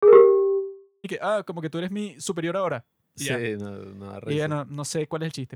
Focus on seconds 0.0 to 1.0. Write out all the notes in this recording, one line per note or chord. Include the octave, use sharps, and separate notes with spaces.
G#4
A#4
G4